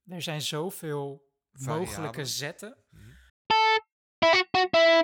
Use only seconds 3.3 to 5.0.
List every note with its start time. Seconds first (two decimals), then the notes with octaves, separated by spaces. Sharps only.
3.51 A4
4.23 E4
4.33 F#4
4.55 F#4
4.74 E4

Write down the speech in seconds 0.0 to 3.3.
Er zijn zoveel mogelijke zetten. Mhm.